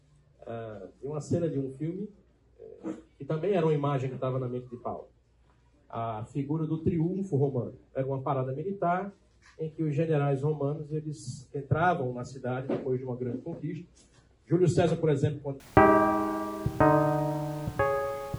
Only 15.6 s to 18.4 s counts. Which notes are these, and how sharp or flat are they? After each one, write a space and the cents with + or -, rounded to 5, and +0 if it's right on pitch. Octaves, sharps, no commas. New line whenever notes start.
G#3 +0 D#4 +40 G4 -15
D3 +20 D#4 +0
G#4 +0 C#5 +0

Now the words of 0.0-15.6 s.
ah, de uma cena de um filme, eh, que também era uma imagem que estava na mente de Paulo. A figura do triunfo romano. Era uma parada militar, em que os generais romanos eles entravam na cidade depois de uma grande conquista. Júlio César, por exemplo, quando